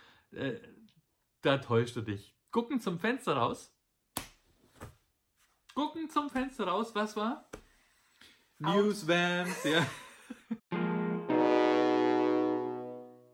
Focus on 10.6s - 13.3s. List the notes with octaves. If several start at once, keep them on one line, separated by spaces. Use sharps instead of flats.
F3 G#3 A#3
B2 D#4 G#4 D5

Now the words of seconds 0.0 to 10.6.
Äh, da täuschst du dich. Gucken zum Fenster raus. Gucken zum Fenster raus, was war? Newsvans, ja.